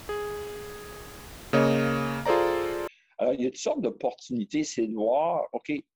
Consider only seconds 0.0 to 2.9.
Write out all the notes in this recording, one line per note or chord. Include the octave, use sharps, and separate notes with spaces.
G#4
C#3 A#3 C#5 D#5
F4 G#4 A4 C5 D5 A#5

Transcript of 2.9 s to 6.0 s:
Alors, il y a toutes sortes d'opportunités, c'est de voir, OK,